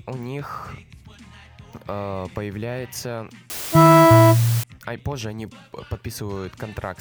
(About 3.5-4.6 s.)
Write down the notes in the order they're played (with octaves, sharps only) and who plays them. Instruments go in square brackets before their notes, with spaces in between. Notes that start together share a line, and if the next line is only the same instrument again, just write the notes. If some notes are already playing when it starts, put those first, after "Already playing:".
[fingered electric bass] D#3 [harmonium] E4 E5
[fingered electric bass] A#2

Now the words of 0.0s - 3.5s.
у них появляется